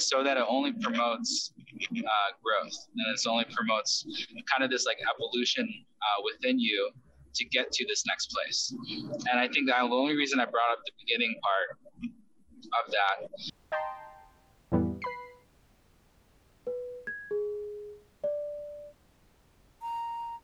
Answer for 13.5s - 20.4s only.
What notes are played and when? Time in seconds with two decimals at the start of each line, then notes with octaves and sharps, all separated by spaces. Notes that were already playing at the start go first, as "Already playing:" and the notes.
13.72 D#5 G5 A5 A#5 C6
14.72 F2 A2 E3 G3 B3
15.02 B4 B5 C7
16.67 B4
17.07 G#6
17.31 G#4
18.24 D5
19.82 A#5